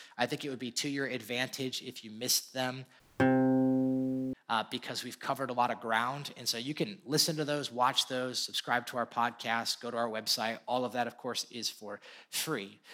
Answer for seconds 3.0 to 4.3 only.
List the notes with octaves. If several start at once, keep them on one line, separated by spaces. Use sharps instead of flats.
C3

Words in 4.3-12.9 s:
uh, because we've covered a lot of ground. And so you can listen to those, watch those, subscribe to our podcast, go to our website. All of that, of course, is for free.